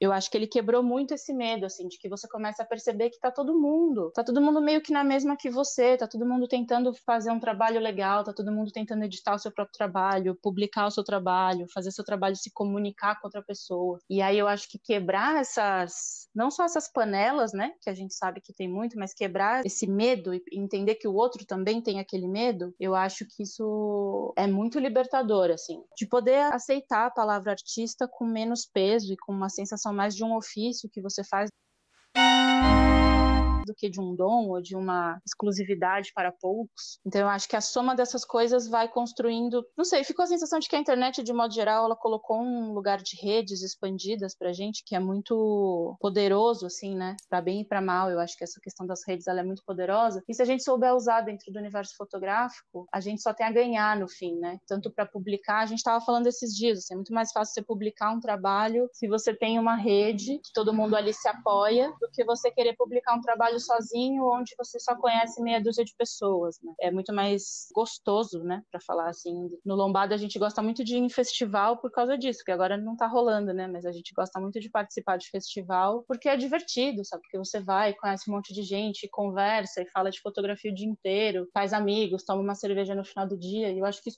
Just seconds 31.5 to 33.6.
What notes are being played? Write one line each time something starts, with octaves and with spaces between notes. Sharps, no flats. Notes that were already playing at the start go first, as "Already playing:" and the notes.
C4 F#5 A#5
B1 G#2 D#4 C6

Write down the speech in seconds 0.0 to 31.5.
Eu acho que ele quebrou muito esse medo, assim, de que você começa a perceber que tá todo mundo, tá todo mundo meio que na mesma que você, tá todo mundo tentando fazer um trabalho legal, tá todo mundo tentando editar o seu próprio trabalho, publicar o seu trabalho, fazer seu trabalho se comunicar com outra pessoa. E aí eu acho que quebrar essas, não só essas panelas, né, que a gente sabe que tem muito, mas quebrar esse medo e entender que o outro também tem aquele medo, eu acho que isso é muito libertador, assim, de poder aceitar a palavra artista com menos peso e com uma sensação mais de um ofício que você faz